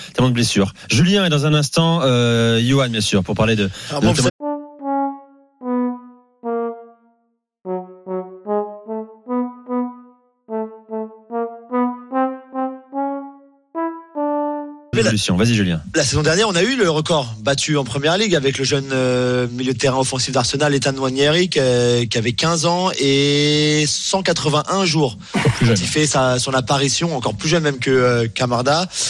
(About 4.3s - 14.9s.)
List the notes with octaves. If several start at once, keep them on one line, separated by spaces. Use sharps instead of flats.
D4
C#4
B3
A#3
F#3
F#3
G#3
A3
B3
B3
A3
A3
A#3
B3
C4
C4
C#4
E4
D4